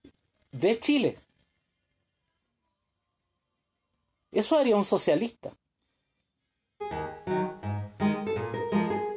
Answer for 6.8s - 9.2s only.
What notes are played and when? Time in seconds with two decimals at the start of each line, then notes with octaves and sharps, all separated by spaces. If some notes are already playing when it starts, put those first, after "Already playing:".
Already playing: G#4
6.91 D#2
7.27 D#3 F#3
7.63 G#2
8.00 D#3 G#3
8.27 A4
8.36 A#2 G#4
8.54 A#4
8.72 F3 G#3 A#4
8.90 G#4